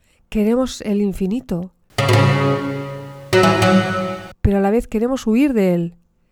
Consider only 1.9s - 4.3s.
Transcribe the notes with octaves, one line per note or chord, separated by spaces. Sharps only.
C#3
B2
C#3
F#3
E3
F#3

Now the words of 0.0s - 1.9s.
Queremos el infinito,